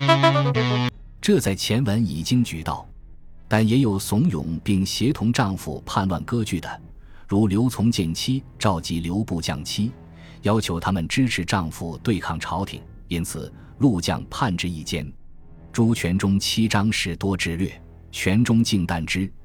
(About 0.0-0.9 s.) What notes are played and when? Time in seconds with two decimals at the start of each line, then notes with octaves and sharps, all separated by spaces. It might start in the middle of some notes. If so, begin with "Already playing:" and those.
Already playing: C#3
0.08 E4
0.23 E4
0.34 D4
0.45 B3
0.55 B2 A3
0.70 G#3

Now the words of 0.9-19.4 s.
这在前文已经举到。但也有怂恿并协同丈夫叛乱割据的，如刘从谏妻召集刘部将妻，要求他们支持丈夫对抗朝廷，因此陆将叛之一间。朱全忠七章事多智略，全忠敬惮之，